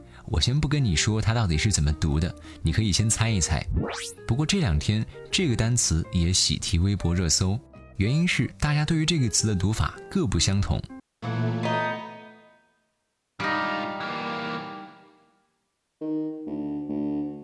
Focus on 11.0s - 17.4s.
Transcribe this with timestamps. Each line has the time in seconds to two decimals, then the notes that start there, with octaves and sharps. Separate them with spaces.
11.22 A#2 E3 F#3 A3
11.63 B3 D#4
13.40 G#2 G3 D#4 F4
14.00 E3 A#3
16.01 D#3
16.47 D2
16.89 D2